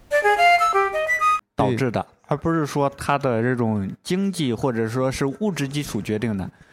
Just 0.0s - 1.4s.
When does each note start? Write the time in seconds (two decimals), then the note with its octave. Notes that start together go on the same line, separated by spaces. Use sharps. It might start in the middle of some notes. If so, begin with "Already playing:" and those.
0.11 D5
0.24 G#4
0.38 F5
0.60 E6
0.74 G4
0.93 D#5
1.08 B6
1.20 D#6